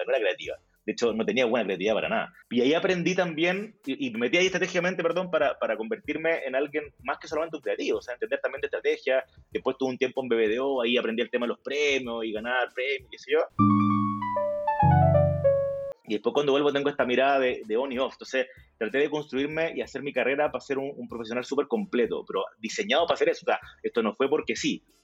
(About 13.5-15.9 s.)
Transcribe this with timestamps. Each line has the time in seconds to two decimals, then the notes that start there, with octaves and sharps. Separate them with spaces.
13.59 A2 G#3 D4 D6
13.70 C#6
13.80 D6
13.90 C#6
14.22 B5
14.36 D5
14.67 A5
14.79 F#2 C#3 E3 G#5
14.91 F#5
15.02 E5
15.14 D5
15.44 C#5